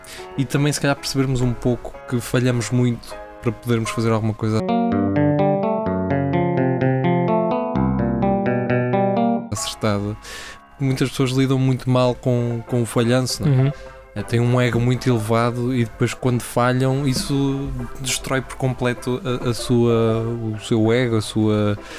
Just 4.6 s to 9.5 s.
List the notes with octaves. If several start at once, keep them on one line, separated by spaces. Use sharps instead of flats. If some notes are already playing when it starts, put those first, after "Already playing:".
Already playing: F#3
A#3
G2
D3
G3
A3
F#2
C#3
F3
C3
C3
F3
A3
B3
C2
A#2
G3
B2
B2
G3
A#3